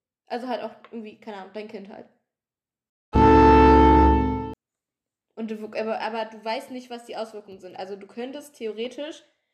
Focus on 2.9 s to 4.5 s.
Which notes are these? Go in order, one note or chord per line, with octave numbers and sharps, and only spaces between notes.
G#1 C#2 A2 A4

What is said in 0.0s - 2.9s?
Also halt auch irgendwie, keine Ahnung, dein Kind halt.